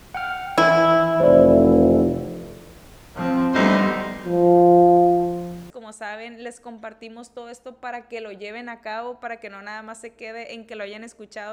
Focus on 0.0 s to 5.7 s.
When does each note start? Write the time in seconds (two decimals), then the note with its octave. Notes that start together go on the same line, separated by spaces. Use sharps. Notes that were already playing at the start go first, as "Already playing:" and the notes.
0.15 F#5 G5 F6
0.58 E3 E4
1.20 F1 C5 D5
3.15 F3 C4
3.54 D2 G3 B3 D#4 C5
4.26 F3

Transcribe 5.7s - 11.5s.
Como saben, les compartimos todo esto para que lo lleven a cabo, para que no nada más se quede en que lo hayan escuchado.